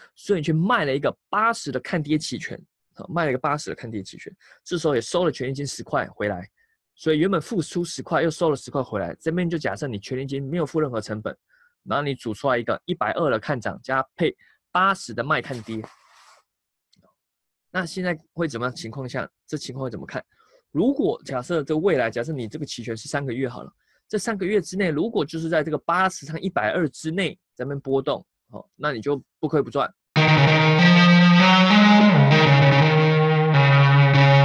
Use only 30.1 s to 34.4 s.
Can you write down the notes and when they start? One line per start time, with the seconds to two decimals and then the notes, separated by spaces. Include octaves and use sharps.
30.17 D#3
30.28 D#3
30.37 C#3
30.47 D#3
30.78 F3
31.40 F#3
31.70 G#3
32.01 G#3
32.16 C#3
32.31 D#3
32.46 C#3
32.62 C#3
32.72 C#3
32.82 D#3
33.54 C#3
34.14 C#3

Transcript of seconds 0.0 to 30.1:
所以你去卖了一个八十的看跌期权，卖了一个八十的看跌期权，这时候也收了权利金十块回来，所以原本付出十块又收了十块回来，这边就假设你权利金没有付任何成本，然后你组出来一个一百二的看涨加配。八十的卖看跌，那现在会怎么样情况下？这情况会怎么看？如果假设这未来，假设你这个期权是三个月好了，这三个月之内，如果就是在这个八十上一百二之内咱们波动，好，那你就不亏不赚。